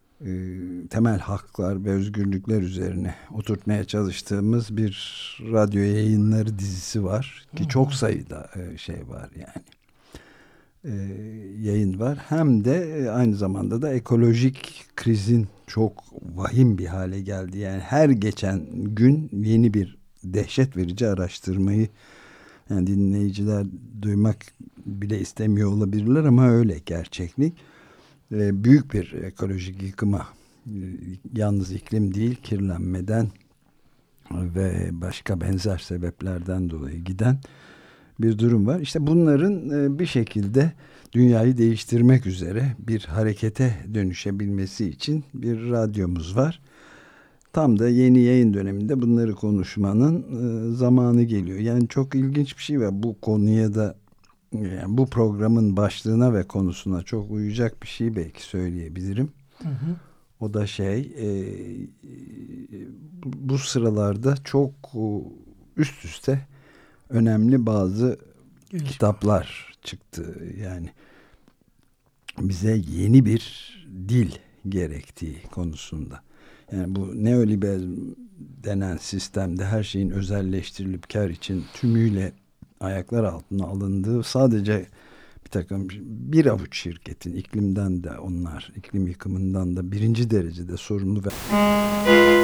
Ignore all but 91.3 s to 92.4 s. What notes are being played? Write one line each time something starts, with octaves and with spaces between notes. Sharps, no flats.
G#3
G#3 F4 B4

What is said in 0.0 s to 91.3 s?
temel haklar ve özgürlükler üzerine oturtmaya çalıştığımız bir radyo yayınları dizisi var ki çok sayıda e, şey var yani. E, yayın var. Hem de e, aynı zamanda da ekolojik krizin çok vahim bir hale geldi yani her geçen gün yeni bir dehşet verici araştırmayı yani dinleyiciler duymak bile istemiyor olabilirler ama öyle gerçeklik. e, büyük bir ekolojik yıkıma e, yalnız iklim değil kirlenmeden ve başka benzer sebeplerden dolayı giden bir durum var. İşte bunların e, bir şekilde dünyayı değiştirmek üzere bir harekete dönüşebilmesi için bir radyomuz var. Tam da yeni yayın döneminde bunları konuşmanın zamanı geliyor. Yani çok ilginç bir şey var. Bu konuya da yani bu programın başlığına ve konusuna çok uyacak bir şey belki söyleyebilirim. Hı hı. O da şey e, bu sıralarda çok üst üste önemli bazı Gelişme. kitaplar çıktı. Yani bize yeni bir dil gerektiği konusunda. Yani bu neoliberalizm denen sistemde her şeyin özelleştirilip kar için tümüyle ayaklar altına alındığı sadece bir takım bir avuç şirketin iklimden de onlar iklim yıkımından da birinci derecede sorumlu ve